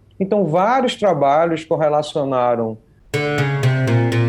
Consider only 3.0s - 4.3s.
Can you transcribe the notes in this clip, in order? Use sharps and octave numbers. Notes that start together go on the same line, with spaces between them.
D3
C#3
C3
A#2
A#2